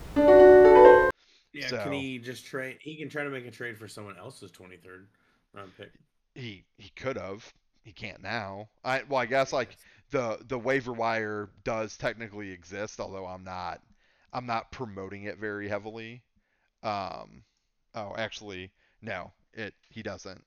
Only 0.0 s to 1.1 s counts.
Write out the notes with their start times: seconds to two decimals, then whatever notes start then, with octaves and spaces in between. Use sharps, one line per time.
0.16 D4
0.28 F#4
0.39 F#4
0.65 A4
0.75 B4
0.85 C5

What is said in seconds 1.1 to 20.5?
Yeah, So- can he just trade? He can try to make a trade for someone else's 23rd round pick. He he could have. He can't now. I well, I guess like the the waiver wire does technically exist, although I'm not I'm not promoting it very heavily. Um, oh, actually, no, it he doesn't.